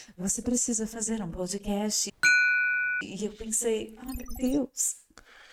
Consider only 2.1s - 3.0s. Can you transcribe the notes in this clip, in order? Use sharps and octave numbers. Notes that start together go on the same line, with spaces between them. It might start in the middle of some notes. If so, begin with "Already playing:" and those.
F#6 D7 D#7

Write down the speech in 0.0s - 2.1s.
você precisa fazer um podcast.